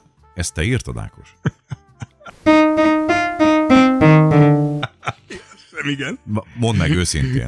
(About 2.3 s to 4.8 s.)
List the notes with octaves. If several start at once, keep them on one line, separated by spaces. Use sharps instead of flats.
D#4
D#4
F4
D#4
C4
D#3
D3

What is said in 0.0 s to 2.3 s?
ezt te írtad, Ákos?